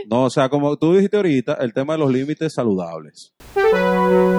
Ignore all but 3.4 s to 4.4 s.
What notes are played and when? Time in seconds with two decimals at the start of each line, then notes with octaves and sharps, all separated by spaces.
3.56 G4
3.63 A4
3.72 F#3 B4
3.91 F#3
4.10 F#3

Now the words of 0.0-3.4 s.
No, o sea, como tú dijiste ahorita, el tema de los límites saludables.